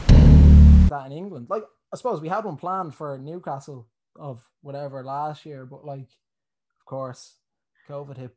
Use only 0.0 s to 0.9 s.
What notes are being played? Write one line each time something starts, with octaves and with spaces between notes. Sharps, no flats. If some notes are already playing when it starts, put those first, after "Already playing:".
D1